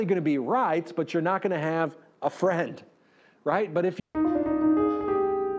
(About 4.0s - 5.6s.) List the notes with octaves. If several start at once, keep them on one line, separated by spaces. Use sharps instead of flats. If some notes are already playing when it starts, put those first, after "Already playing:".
D#4
F4
D4
D#4
D#4
G#4
G#4
G4